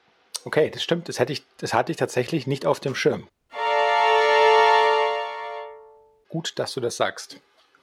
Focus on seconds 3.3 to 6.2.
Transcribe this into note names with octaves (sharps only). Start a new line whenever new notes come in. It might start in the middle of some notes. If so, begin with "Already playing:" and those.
A4 D5 F5 A#5 C#6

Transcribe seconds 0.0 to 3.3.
Okay, das stimmt. Das, hätte ich, das hatte ich tatsächlich nicht auf dem Schirm.